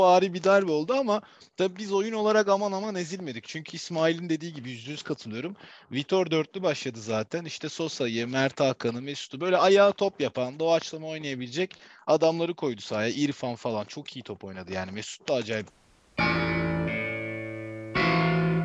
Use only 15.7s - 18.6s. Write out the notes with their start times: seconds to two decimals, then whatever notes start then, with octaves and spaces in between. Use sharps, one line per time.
16.18 A1 F2 D5 G#5
16.87 A2
17.95 A1 E3 F3 F#4 E5 F5